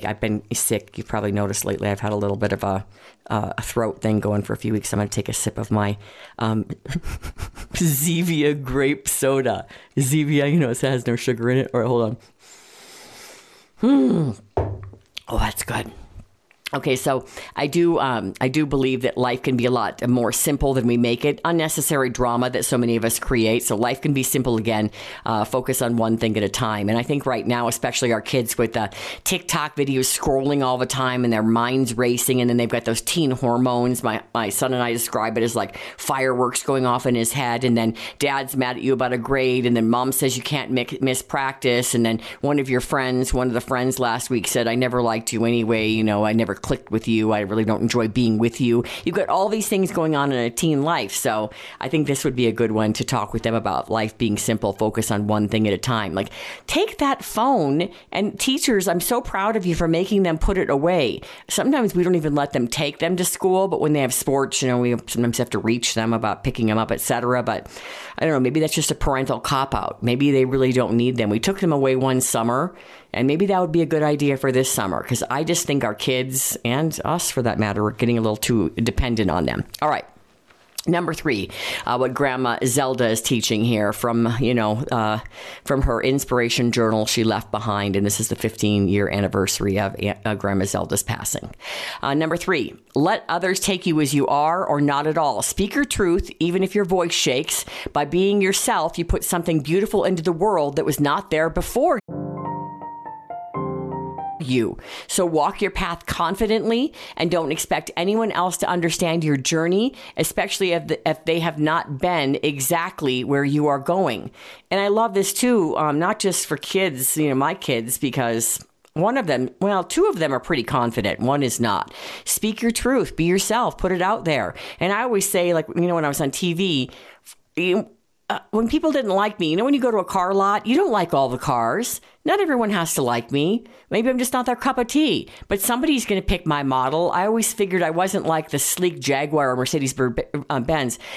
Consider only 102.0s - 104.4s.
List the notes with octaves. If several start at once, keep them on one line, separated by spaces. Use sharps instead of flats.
G2 D3 F3
C6
A#5
A#5
A5
F5
F2 D3 G3 C6
A#5
G5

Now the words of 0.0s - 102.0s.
I've been sick. You've probably noticed lately. I've had a little bit of a, uh, a throat thing going for a few weeks. I'm going to take a sip of my um, Zevia grape soda. Zevia, you know, it has no sugar in it. Or hold on. Hmm. Oh, that's good. Okay, so I do um, I do believe that life can be a lot more simple than we make it. Unnecessary drama that so many of us create. So life can be simple again. Uh, focus on one thing at a time. And I think right now, especially our kids with the TikTok videos scrolling all the time and their minds racing, and then they've got those teen hormones. My my son and I describe it as like fireworks going off in his head, and then dad's mad at you about a grade, and then mom says you can't miss practice, and then one of your friends, one of the friends last week said, "I never liked you anyway. You know, I never." Clicked with you. I really don't enjoy being with you. You've got all these things going on in a teen life. So I think this would be a good one to talk with them about life being simple, focus on one thing at a time. Like take that phone and teachers, I'm so proud of you for making them put it away. Sometimes we don't even let them take them to school, but when they have sports, you know, we sometimes have to reach them about picking them up, etc. But I don't know, maybe that's just a parental cop out. Maybe they really don't need them. We took them away one summer and maybe that would be a good idea for this summer because I just think our kids and us, for that matter, are getting a little too dependent on them. All right. Number three, uh, what Grandma Zelda is teaching here from you know uh, from her inspiration journal she left behind, and this is the 15 year anniversary of uh, Grandma Zelda's passing. Uh, number three, let others take you as you are or not at all. Speak your truth, even if your voice shakes. By being yourself, you put something beautiful into the world that was not there before